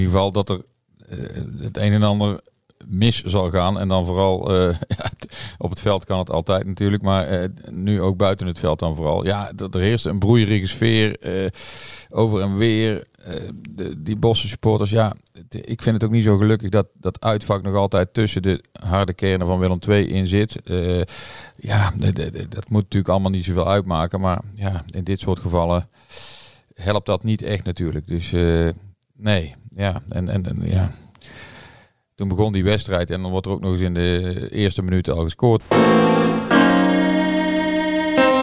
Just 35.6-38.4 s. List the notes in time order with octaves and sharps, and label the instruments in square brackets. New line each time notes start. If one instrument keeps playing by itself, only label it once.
[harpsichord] A1 [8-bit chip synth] A#3 C4 [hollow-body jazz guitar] F#4 A4
[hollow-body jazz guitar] F#3 C#4 C5 [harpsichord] A#3 [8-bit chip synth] D#4
[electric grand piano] C4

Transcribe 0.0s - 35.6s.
geval dat er het een en ander mis zal gaan. En dan vooral eh, op het veld kan het altijd natuurlijk, maar eh, nu ook buiten het veld dan vooral. Ja, dat er heerst een broeierige sfeer eh, over en weer. De, die Bosse supporters, ja, ik vind het ook niet zo gelukkig dat dat uitvak nog altijd tussen de harde kernen van Willem II in zit. Ja, dat moet natuurlijk allemaal niet zoveel uitmaken, maar ja, in dit soort gevallen helpt dat niet echt natuurlijk. Dus nee, ja, en, en, en ja. Toen begon die wedstrijd en dan wordt er ook nog eens in de eerste minuten al gescoord